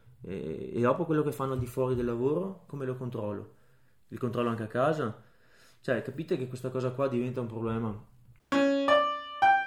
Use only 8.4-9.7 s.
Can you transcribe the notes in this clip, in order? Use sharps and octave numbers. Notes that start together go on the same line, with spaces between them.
C#4
D5
G5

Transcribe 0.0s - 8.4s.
E, e dopo quello che fanno al di fuori del lavoro, come lo controllo? Il controllo anche a casa? Cioè, capite che questa cosa qua diventa un problema,